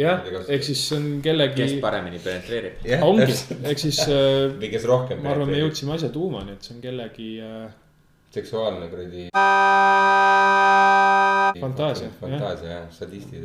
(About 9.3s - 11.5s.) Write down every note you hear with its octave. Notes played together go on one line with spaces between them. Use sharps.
G3 G5 D#6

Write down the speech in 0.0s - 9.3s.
jah, ehk siis see on kellegi kes, paremini penetreerib? ongi, ehk siis äh, või kes rohkem ma arvan, me. jõudsime asja tuumani, et see on kellegi äh, seksuaalne kuradi.